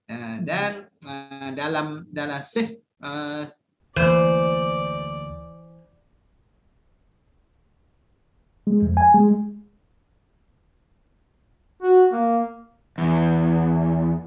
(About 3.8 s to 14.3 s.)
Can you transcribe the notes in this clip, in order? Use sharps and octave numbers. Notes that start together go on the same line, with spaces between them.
D2 E3 A3 A#3 C5 D5
G#3
F2
G#5
G#3
F#4
A#3
E2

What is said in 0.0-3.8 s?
Uh, dan uh, dalam dalam safe uh,